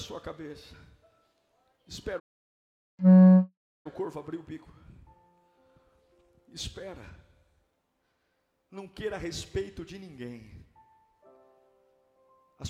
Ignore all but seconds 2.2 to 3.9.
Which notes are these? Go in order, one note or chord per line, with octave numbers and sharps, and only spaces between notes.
F#3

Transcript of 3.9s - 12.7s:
o corvo abrir o bico, espera, não queira respeito de ninguém, as